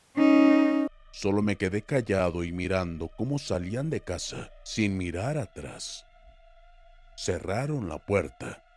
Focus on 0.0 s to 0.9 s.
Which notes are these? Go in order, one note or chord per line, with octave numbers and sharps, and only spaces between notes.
C#4 D#4